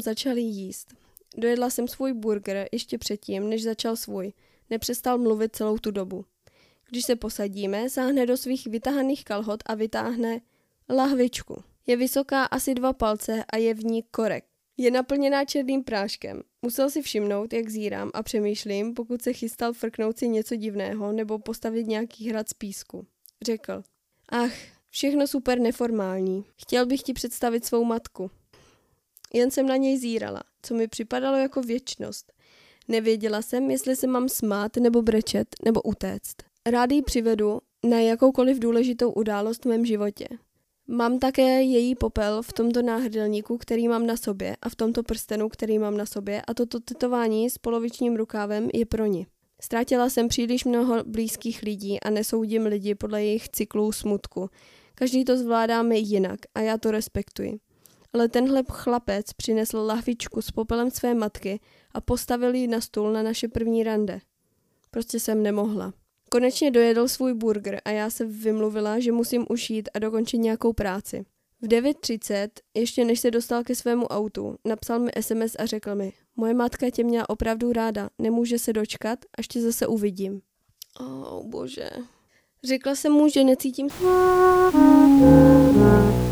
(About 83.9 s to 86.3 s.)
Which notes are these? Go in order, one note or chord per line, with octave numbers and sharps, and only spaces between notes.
F#4
C#4 D#4
D#2 C5
B1 G#3